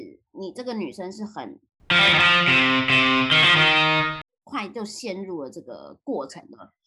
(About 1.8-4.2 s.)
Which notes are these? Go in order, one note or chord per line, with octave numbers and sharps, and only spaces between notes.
F3
G3
F3
D#3
F3
C3
C3
D#3
F3
D#3